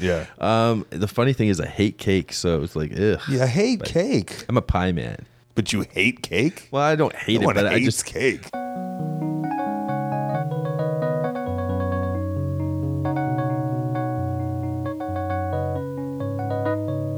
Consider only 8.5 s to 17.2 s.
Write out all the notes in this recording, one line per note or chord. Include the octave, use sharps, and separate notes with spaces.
B3 C#5 F#5
F#3
D#3
D#4
C#4 F#5
G#5
C#5 F#5
G#3
C#3 C#5 F#5
C#3 D#5 G#5
D#5
D#3 C#5 F#5
D#3 B4
C#5
D#3 B4 D#5
B3 B4 D#5
B3 C#5 F#5
C#5 F#5
F#2 B4
C#5
F#2 B4
C#5
F#2 C#5
C#5
D#4
C#3
D#4
C#3
D#4 C#5 F#5
C#5 F#5
B2
C#5
D#4
B2
D#4 C#5 F#5
F#2
D#4
D#4
D#4 C#5
C#5 F#5
F#2
C#5 F#5
F#2 C#5 F#5
C#3 B4 D#5
C#4 B4
C#4
G#2 C#5
G#2 F#5
B4 D#5
D#4 B4 D#5
C#3 C#5